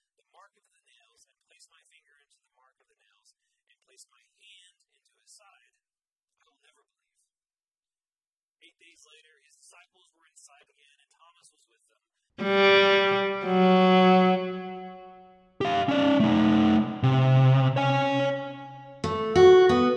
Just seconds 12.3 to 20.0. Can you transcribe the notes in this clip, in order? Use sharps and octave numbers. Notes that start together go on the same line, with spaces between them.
G3
F#3
G4 F5
C#4 D5
A3 D#4
C3
C#5 G#5
A3
F#4
B3